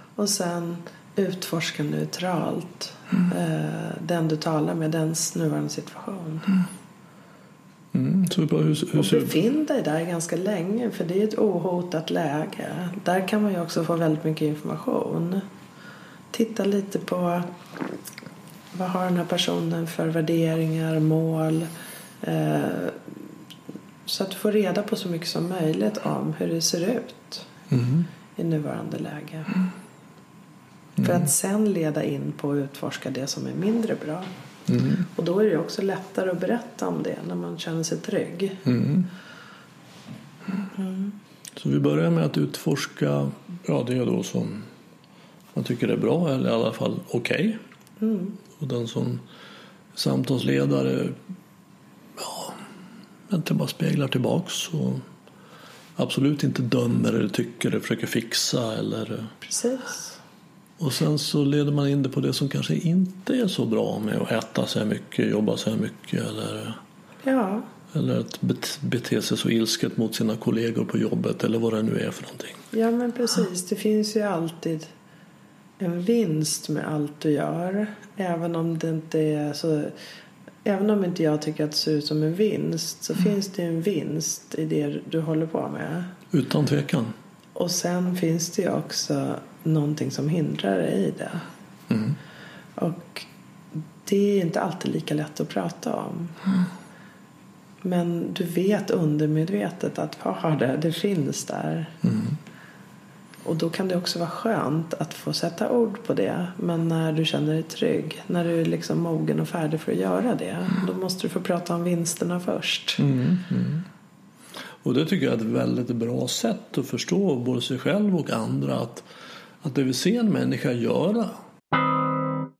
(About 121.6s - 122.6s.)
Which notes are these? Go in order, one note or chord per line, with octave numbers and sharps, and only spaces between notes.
D#3 G3 C4 B4 C5 D#5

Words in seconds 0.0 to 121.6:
Och sen utforska neutralt eh, den du talar med, dens nuvarande situation. Mm. Så hur, hur, hur Och befinn dig där ganska länge för det är ett ohotat läge. Där kan man ju också få väldigt mycket information. Titta lite på vad har den här personen för värderingar, mål. Eh, så att du får reda på så mycket som möjligt om hur det ser ut Mm. i nuvarande läge. För att sen leda in på att utforska det som är mindre bra. Mm. Och då är det också lättare att berätta om det när man känner sig trygg. Mm. Så vi börjar med att utforska ja, det då som man tycker är bra eller i alla fall okej. Mm. Och den som samtalsledare ja, inte bara speglar tillbaks och absolut inte dömer eller tycker eller försöker fixa eller Precis. Och sen så leder man in det på det som kanske inte är så bra med att äta så här mycket, jobba så här mycket eller, Ja, eller att bet- bete sig så ilsket mot sina kollegor på jobbet eller vad det nu är för någonting. ja men precis. Det finns ju alltid en vinst med allt du gör. Även om det inte är så Även om inte jag tycker att det ser ut som en vinst så finns det en vinst i det du håller på med. Utan tvekan. Och sen finns det ju också någonting som hindrar dig i det. Mm. Och det är inte alltid lika lätt att prata om. Men du vet undermedvetet att har det, det finns där. Mm. Och då kan det också vara skönt att få sätta ord på det. Men när du känner dig trygg, när du är liksom mogen och färdig för att göra det. Då måste du få prata om vinsterna först. Mm. Mm. Och det tycker jag är ett väldigt bra sätt att förstå både sig själv och andra att, att det vi ser en människa göra